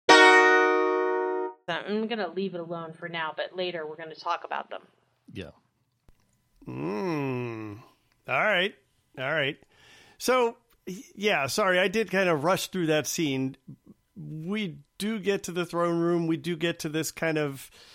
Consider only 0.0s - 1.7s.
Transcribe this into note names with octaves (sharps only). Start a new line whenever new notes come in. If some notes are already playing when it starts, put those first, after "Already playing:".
D#4 F#4 A#4